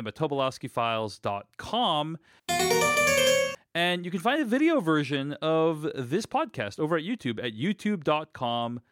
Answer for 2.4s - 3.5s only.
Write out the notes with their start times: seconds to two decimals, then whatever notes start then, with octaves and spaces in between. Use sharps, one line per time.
2.49 F4
2.60 F#4
2.71 A#4
2.81 D5
2.97 D5
3.07 C#5
3.17 C5
3.27 C#5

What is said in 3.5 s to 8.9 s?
And you can find a video version of this podcast over at YouTube at youtube.com